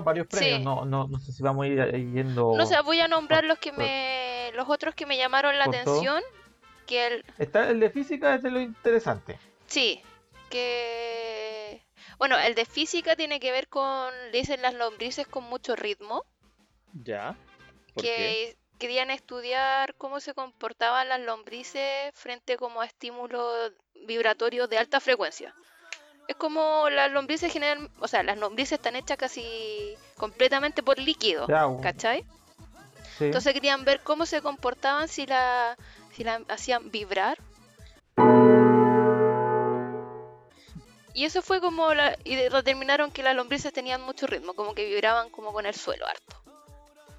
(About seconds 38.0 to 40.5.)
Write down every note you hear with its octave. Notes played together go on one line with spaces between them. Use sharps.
B2 G#3 A4 B5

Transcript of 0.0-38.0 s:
varios premios, Sí. no, no, no sé si vamos a ir yendo... No sé, voy a nombrar por- los que por- me. los otros que me llamaron la por todo. Que el. Está el de física, es de lo interesante. Sí. Que. Bueno, el de física tiene que ver con. Le dicen las lombrices con mucho ritmo. Ya. ¿Por qué? que querían estudiar cómo se comportaban las lombrices frente como a estímulos vibratorios de alta frecuencia. Es como las lombrices general, o sea, las lombrices están hechas casi completamente por líquido, Ya, ¿cachai? sí. Entonces querían ver cómo se comportaban si la, si la hacían vibrar.